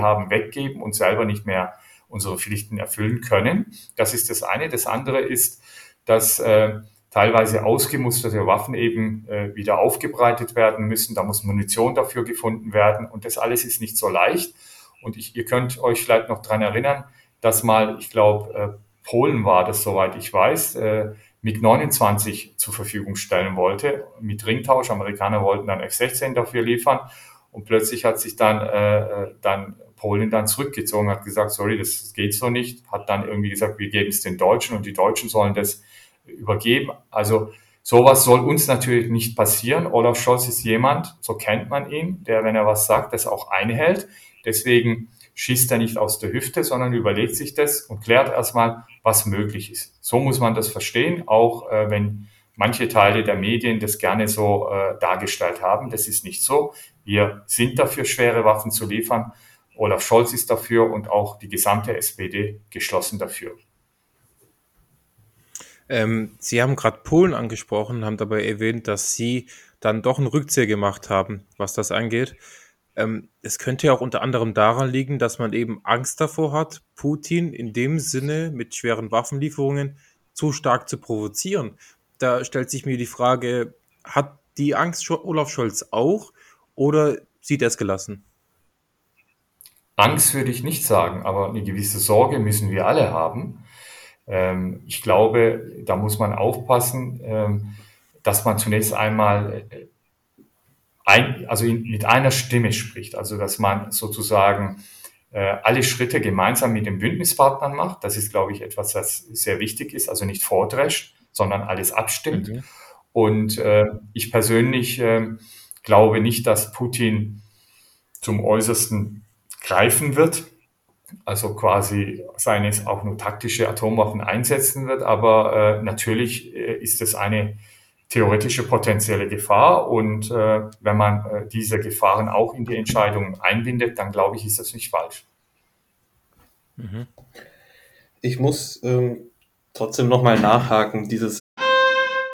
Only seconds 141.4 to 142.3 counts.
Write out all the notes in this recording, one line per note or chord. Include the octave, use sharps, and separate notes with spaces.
C5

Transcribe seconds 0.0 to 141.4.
haben, weggeben und selber nicht mehr unsere Pflichten erfüllen können. Das ist das eine. Das andere ist, dass äh, teilweise ausgemusterte Waffen eben äh, wieder aufgebreitet werden müssen. Da muss Munition dafür gefunden werden und das alles ist nicht so leicht. Und ich, ihr könnt euch vielleicht noch dran erinnern, dass mal, ich glaube, äh, Polen war das, soweit ich weiß, äh, MiG-29 zur Verfügung stellen wollte, mit Ringtausch. Amerikaner wollten dann F-16 dafür liefern und plötzlich hat sich dann, äh, äh, dann Polen dann zurückgezogen, hat gesagt, sorry, das geht so nicht, hat dann irgendwie gesagt, wir geben es den Deutschen und die Deutschen sollen das übergeben. Also sowas soll uns natürlich nicht passieren. Olaf Scholz ist jemand, so kennt man ihn, der, wenn er was sagt, das auch einhält. Deswegen schießt er nicht aus der Hüfte, sondern überlegt sich das und klärt erstmal, was möglich ist. So muss man das verstehen, auch äh, wenn manche Teile der Medien das gerne so äh, dargestellt haben. Das ist nicht so. Wir sind dafür, schwere Waffen zu liefern. Olaf Scholz ist dafür und auch die gesamte SPD geschlossen dafür. Ähm, Sie haben gerade Polen angesprochen, haben dabei erwähnt, dass Sie dann doch einen Rückzieher gemacht haben, was das angeht. Ähm, es könnte ja auch unter anderem daran liegen, dass man eben Angst davor hat, Putin in dem Sinne mit schweren Waffenlieferungen zu stark zu provozieren. Da stellt sich mir die Frage, hat die Angst Olaf Scholz auch oder sieht er es gelassen? Angst würde ich nicht sagen, aber eine gewisse Sorge müssen wir alle haben. Ähm, ich glaube, da muss man aufpassen, ähm, dass man zunächst einmal äh, ein, also in, mit einer Stimme spricht, also dass man sozusagen äh, alle Schritte gemeinsam mit den Bündnispartnern macht. Das ist, glaube ich, etwas, was sehr wichtig ist, also nicht vordrescht, sondern alles abstimmt. Mhm. Und äh, ich persönlich äh, glaube nicht, dass Putin zum Äußersten greifen wird also quasi seine auch nur taktische Atomwaffen einsetzen wird. Aber äh, natürlich äh, ist es eine theoretische potenzielle Gefahr. Und äh, wenn man äh, diese Gefahren auch in die Entscheidungen einbindet, dann glaube ich, ist das nicht falsch. Mhm. Ich muss ähm, trotzdem nochmal nachhaken. Dieses